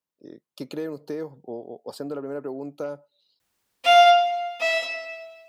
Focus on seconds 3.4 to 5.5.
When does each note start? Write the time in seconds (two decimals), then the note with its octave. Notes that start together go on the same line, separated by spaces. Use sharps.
3.85 F5
4.61 E5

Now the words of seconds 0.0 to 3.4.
eh, ¿qué creen ustedes? O, haciendo la primera pregunta,